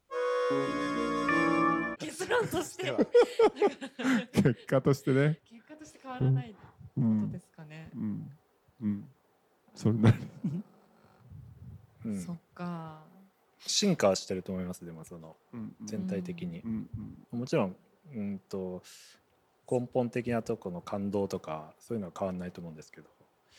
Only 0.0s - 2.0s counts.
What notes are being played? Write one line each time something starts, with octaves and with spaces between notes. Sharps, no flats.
F4 B4 C#5 D#5
C#3
A#1
A#1 A#4
E3 D5